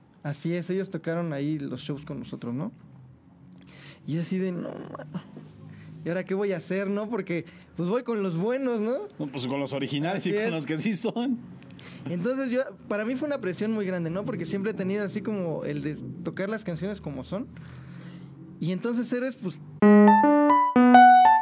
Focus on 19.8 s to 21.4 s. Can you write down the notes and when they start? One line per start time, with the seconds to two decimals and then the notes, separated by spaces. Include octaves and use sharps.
19.82 G#3
20.08 A5
20.23 D4
20.50 B5
20.76 B3
20.94 F#5
21.25 A5